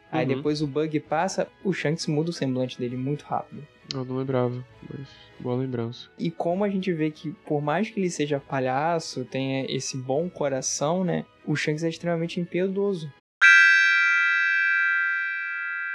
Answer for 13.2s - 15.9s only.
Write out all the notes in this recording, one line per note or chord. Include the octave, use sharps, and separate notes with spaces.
F6 G6 G#6 B6 D7 E7